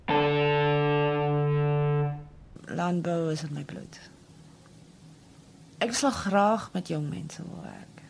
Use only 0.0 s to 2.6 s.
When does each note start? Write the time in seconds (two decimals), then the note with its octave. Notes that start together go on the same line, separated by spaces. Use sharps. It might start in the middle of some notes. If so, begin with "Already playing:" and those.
0.09 D3 A4